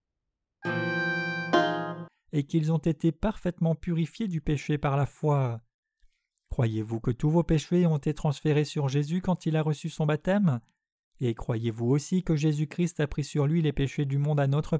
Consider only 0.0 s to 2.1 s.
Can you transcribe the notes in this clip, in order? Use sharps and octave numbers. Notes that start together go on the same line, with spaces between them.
A#2 E3 F3 G5
D#4 F4 G#4